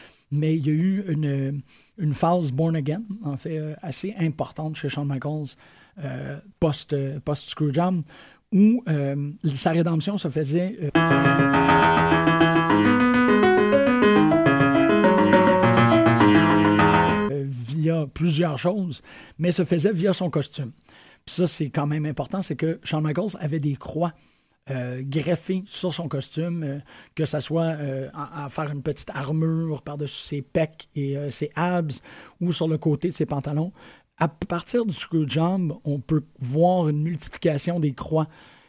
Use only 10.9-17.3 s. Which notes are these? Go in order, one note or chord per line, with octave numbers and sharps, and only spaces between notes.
E3
C#3
C#3
C#3
E2
E2
E2
E2
E3
E3
E3
E3
G#2
B3
B3
B3
G#3
F#4
G#3
C#4
B3
G#3
D#3
E4
C#3
C#3
E4
G#3
F#3
G#2
F#3
F#3
A#2
A#2
E4
A#2
G#2
E3
G#2
G#2
E2
E2
G#3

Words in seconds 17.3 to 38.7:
via plusieurs choses, mais se faisait via son costume. Puis ça, c'est quand même important, c'est que Shawn Michaels avait des croix euh, greffé sur son costume, euh, que ça soit euh, à, faire une petite armure par-dessus ses pecs et ses abs ou sur le côté de ses pantalons. À partir du screwjob, on peut voir une multiplication des croix